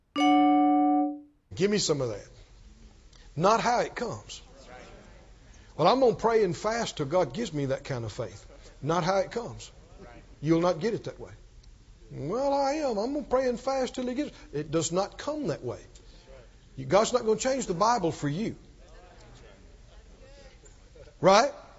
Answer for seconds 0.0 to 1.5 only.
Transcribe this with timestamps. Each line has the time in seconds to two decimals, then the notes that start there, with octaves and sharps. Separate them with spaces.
0.16 D4 C#5 F#5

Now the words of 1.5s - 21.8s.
Give me some of that. Not how it comes. Well, I'm going to pray and fast till God gives me that kind of faith. Not how it comes. You'll not get it that way. Well, I am. I'm going to pray and fast till He gives. It does not come that way. God's not going to change the Bible for you. Right?